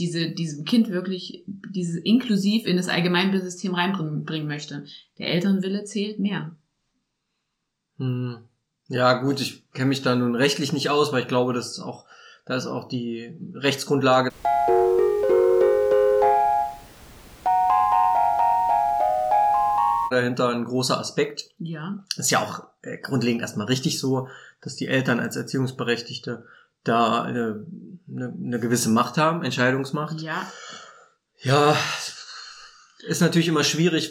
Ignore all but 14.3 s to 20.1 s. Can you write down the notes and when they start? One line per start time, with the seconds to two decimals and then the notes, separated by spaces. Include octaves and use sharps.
14.45 F5 G#5
14.68 F#4 A#4
14.99 G#4
15.23 C5
15.29 F#4 A#4
15.61 G#4 C5
15.91 G#4 C5
16.22 F5 G#5
17.46 F#5 A#5
17.70 G#5 C6
17.92 F#5 A#5
18.15 F5 G#5
18.39 F#5 A#5
18.69 F5 G#5
19.00 D#5 F#5
19.31 F5 G#5
19.54 G#5 C6
19.70 C6
19.78 A#5 C#6